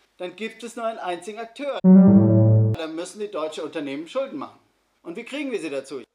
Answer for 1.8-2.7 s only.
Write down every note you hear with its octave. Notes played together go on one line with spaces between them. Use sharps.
F#3
G3
A2
A2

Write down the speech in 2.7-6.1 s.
Dann müssen die deutschen Unternehmen Schulden machen. Und wie kriegen wir sie dazu?